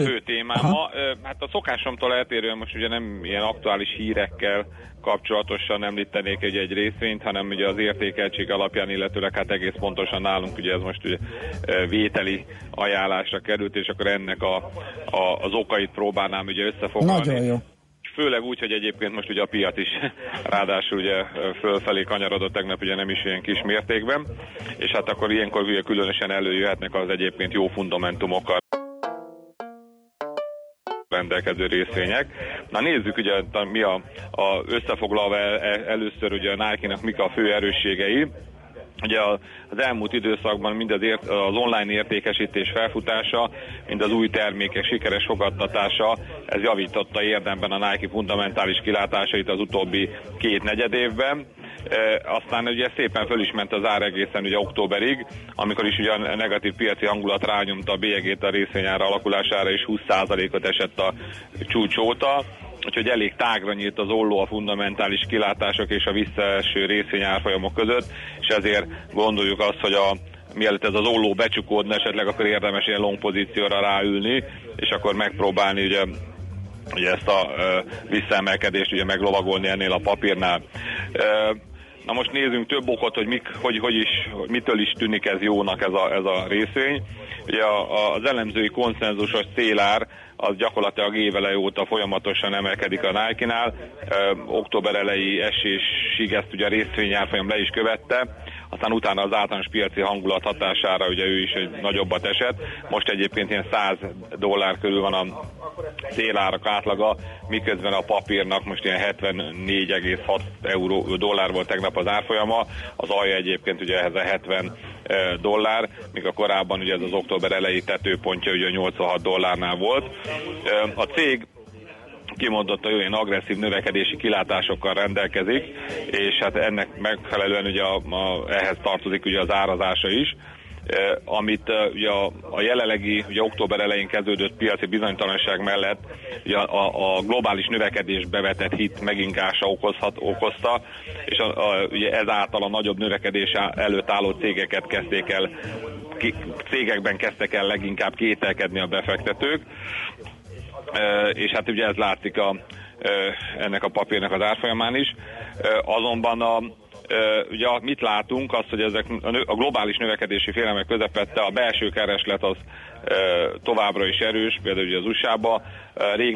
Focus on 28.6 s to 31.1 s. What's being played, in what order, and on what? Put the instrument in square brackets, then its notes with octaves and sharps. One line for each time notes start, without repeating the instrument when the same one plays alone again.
[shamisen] C#4 C#5
E3 F3 A#3
A#3
D3
D5
F#4 A4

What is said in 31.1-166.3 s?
rendelkező részvények. Na nézzük ugye mi a, a összefoglalva el, el, először ugye a Nike-nak mik a fő erősségei, Ugye az elmúlt időszakban mind az, ért, az online értékesítés felfutása, mind az új termékek sikeres fogadtatása, ez javította érdemben a Nike fundamentális kilátásait az utóbbi két negyed évben. E, aztán ugye szépen föl is ment az ár egészen ugye októberig, amikor is ugye a negatív piaci hangulat rányomta a bélyegét a részvényára alakulására, és 20%-ot esett a csúcs úgyhogy elég tágra nyílt az olló a fundamentális kilátások és a visszaeső részvényárfolyamok között, és ezért gondoljuk azt, hogy a mielőtt ez az olló becsukódna, esetleg akkor érdemes ilyen long pozícióra ráülni, és akkor megpróbálni ugye ugye ezt a ö, visszaemelkedést ugye meglovagolni ennél a papírnál. Ö, Na most nézzünk több okot, hogy, mik, hogy, hogy is, mitől is tűnik ez jónak ez a, ez a részvény. Ugye a, a, az elemzői konszenzusos célár az gyakorlatilag évele óta folyamatosan emelkedik a Nike-nál. Október elejé esésig ezt ugye a részvényárfolyam le is követte aztán utána az általános piaci hangulat hatására ugye ő is egy nagyobbat esett. Most egyébként ilyen 100 dollár körül van a szélárak átlaga, miközben a papírnak most ilyen 74,6 euró, dollár volt tegnap az árfolyama, az alja egyébként ugye ehhez a 70 eh, dollár, míg a korábban ugye ez az október elejé tetőpontja ugye 86 dollárnál volt. A cég kimondottan jó ilyen agresszív növekedési kilátásokkal rendelkezik, és hát ennek megfelelően ugye a, a, ehhez tartozik ugye az árazása is, amit eh, ugye a, a jelenlegi, ugye október elején kezdődött piaci bizonytalanság mellett ugye a, a, globális növekedés bevetett hit meginkása okozhat, okozta, és a, a, ugye ezáltal a nagyobb növekedés előtt álló cégeket kezdték el cégekben kezdtek el leginkább kételkedni a befektetők, Ö, és hát ugye ez látszik a, ennek a papírnak az árfolyamán is. Azonban a, ugye mit látunk, az, hogy ezek a globális növekedési félelmek közepette a belső kereslet az továbbra is erős, például ugye az USA-ba, rég